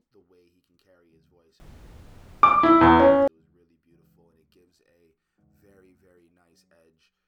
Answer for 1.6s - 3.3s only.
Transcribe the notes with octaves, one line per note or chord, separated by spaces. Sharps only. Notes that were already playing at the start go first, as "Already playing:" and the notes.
D6
E4
E2
C#4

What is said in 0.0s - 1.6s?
the way he can carry his voice.